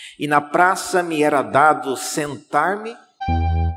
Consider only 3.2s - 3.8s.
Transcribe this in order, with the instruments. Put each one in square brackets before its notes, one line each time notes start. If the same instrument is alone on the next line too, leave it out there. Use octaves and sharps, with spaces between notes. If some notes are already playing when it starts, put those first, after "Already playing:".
Already playing: [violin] G5
[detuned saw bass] E2